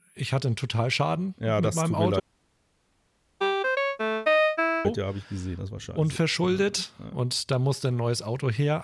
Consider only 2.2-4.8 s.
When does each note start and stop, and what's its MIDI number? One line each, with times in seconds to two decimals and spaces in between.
3.41 3.61 67
3.64 3.76 72
3.77 3.91 73
4.00 4.19 57
4.27 4.50 75
4.58 4.83 64